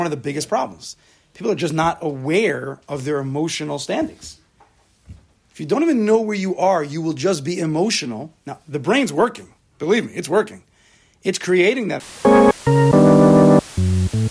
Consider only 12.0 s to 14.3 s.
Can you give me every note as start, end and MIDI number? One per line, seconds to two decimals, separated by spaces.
12.25 12.50 56
12.25 12.50 58
12.25 12.50 60
12.25 12.50 68
12.25 12.50 73
12.67 12.91 49
12.67 12.91 70
12.93 13.59 51
12.93 13.59 55
12.93 13.59 59
12.93 13.59 62
13.77 14.07 42
14.14 14.27 45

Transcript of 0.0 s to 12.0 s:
one of the biggest problems. People are just not aware of their emotional standings. If you don't even know where you are, you will just be emotional. Now, the brain's working. Believe me, it's working. It's creating that